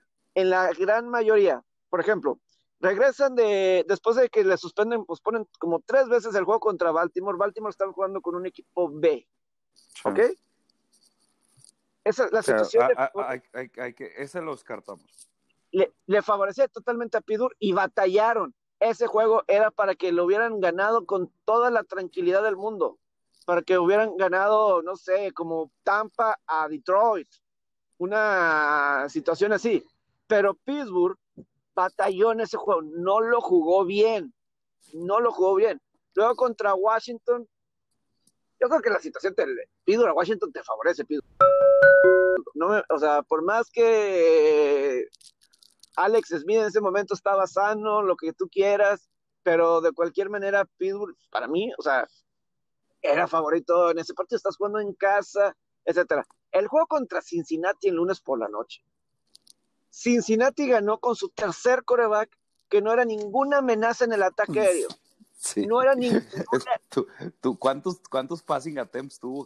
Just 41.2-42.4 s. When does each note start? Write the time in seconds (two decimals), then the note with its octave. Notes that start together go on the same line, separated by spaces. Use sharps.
41.41 C#5 E6
41.61 C#5
41.82 C#5 F#6
42.04 F#4